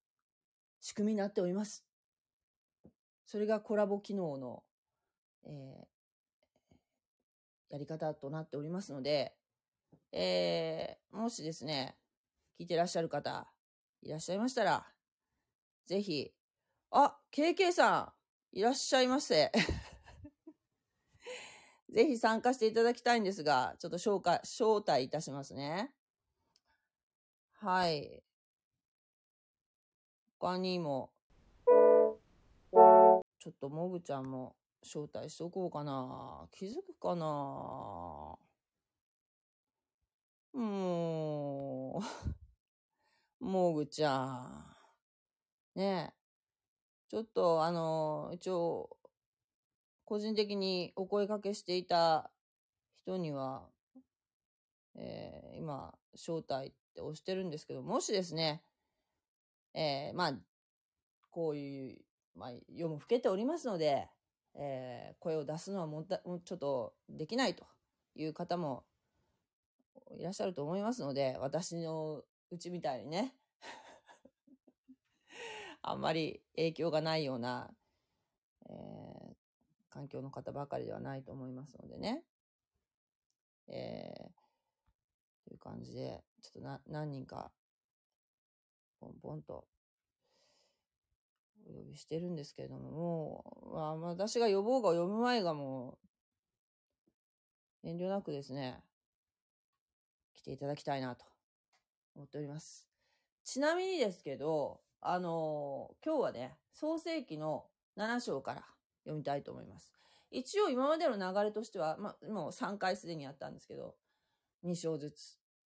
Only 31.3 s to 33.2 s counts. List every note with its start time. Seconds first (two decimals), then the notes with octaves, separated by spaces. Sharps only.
31.67 A3 D4 B4
32.74 F#3 A3 F#4 A4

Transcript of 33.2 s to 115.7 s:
ちょっともぐちゃんも招待しとこうかな。気づくかなもう、もぐちゃん。ねえ。ちょっと、あの、一応、個人的にお声掛けしていた人には、えー今、招待って押してるんですけど、もしですね、えーまあ、こういう、まあ、夜も更けておりますので、えー声を出すのはもったもうちょっとできないという方もいらっしゃると思いますので、私のうちみたいにね、あんまり影響がないような、えー環境の方ばかりではないと思いますのでね。えーという感じで、ちょっとな何人か、ポンポンと、お呼びしてるんですけれども、もう、まあ、私が呼ぼうが呼ぶ前がもう、遠慮なくですね、来ていただきたいなと思っております。ちなみにですけど、あの今日はね、創世記の7章から 読みたいと思います。一応今までの流れとしては、ま、もう3回すでにやったんですけど、2章ずつ